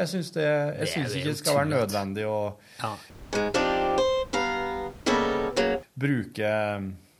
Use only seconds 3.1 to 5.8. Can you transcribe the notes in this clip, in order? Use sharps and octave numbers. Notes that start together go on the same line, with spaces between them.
G#2 G#3
F3 C4 D4 D#4 G4 D5
C5
G2 B3 F5 A#5
C#3 G3 A#3 B3 A4 D#5
C#3 F#3 A#3